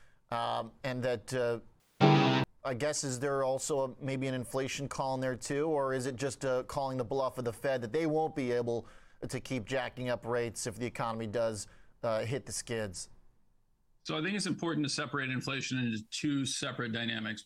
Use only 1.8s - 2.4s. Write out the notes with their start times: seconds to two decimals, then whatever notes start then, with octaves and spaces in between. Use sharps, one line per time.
2.01 D3 D#3 G3 B3 E4 G#4
2.14 C#3
2.25 C3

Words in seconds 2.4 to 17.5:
I guess, is there also a, maybe an inflation call in there too? Or is it just uh, calling the bluff of the Fed that they won't be able to keep jacking up rates if the economy does uh, hit the skids? So I think it's important to separate inflation into two separate dynamics.